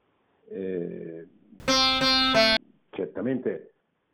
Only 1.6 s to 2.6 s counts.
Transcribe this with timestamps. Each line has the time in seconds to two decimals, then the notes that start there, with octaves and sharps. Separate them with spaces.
1.68 C4
2.01 C4
2.34 A3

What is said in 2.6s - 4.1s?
certamente